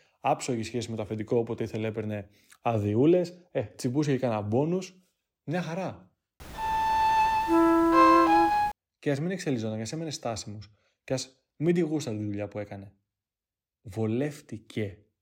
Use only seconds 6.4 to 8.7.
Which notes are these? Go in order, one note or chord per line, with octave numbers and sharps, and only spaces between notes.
A5
E4
C5
G#5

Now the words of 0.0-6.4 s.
άψογη σχέση με το αφεντικό, όποτε ήθελε έπαιρνε αδειούλες, ε, τσιμπούσε και κανένα μπόνους, μια χαρά.